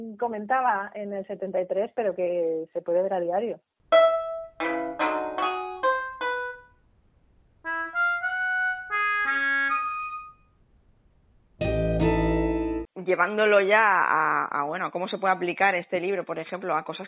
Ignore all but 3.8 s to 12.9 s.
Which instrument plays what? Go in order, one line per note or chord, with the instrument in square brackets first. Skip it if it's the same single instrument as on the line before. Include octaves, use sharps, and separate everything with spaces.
[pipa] E5
C#3 E3
D3 F#3 G#3 D#4
F#4 G#4
C5
B4
[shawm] E4
F5
F#5
G#4
C#4
D#6
[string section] A1 [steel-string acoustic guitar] G4 D#5
[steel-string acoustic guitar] D#4 E4 A4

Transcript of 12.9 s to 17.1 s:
Llevándolo ya a, a, bueno, cómo se puede aplicar este libro, por ejemplo, a cosas